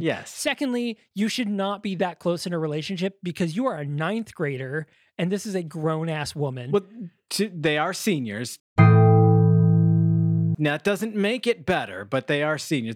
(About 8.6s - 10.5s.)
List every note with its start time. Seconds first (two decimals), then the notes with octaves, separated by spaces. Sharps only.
8.78 A2 E3 G5 D#6 C7